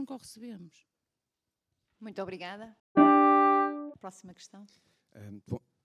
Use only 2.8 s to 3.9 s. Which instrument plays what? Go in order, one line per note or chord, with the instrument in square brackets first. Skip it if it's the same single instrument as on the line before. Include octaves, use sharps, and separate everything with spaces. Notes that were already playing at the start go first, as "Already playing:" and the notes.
[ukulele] D4 [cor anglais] G4